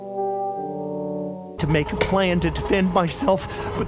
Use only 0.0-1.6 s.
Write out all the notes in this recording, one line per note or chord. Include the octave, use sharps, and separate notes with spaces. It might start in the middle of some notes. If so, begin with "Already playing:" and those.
Already playing: B2 G3
G4
F#2 D3 F#3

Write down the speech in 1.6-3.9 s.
to make a plan to defend myself, but